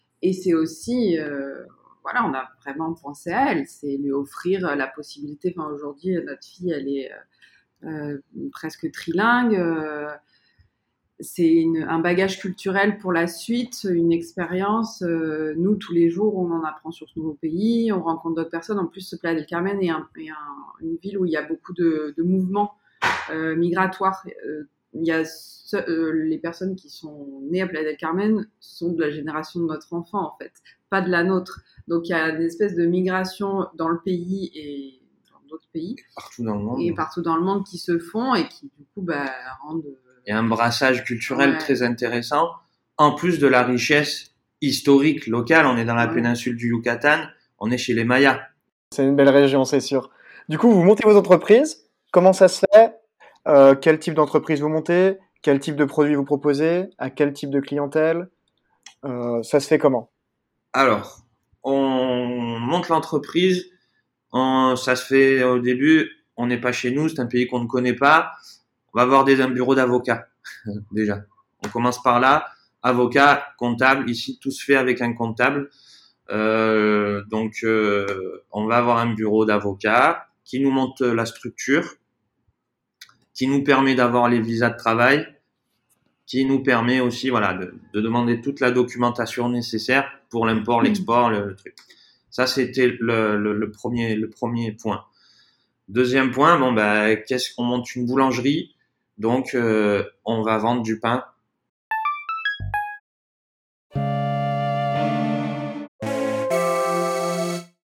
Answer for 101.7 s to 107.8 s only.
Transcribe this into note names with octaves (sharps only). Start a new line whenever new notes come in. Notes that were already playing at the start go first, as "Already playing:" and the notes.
A5
D6
E6
G#6
G1
G#5
C#3 G#3 D5 F5
D#3 A3 D4
A2 C#4 C5
F3 G4 E5 C#7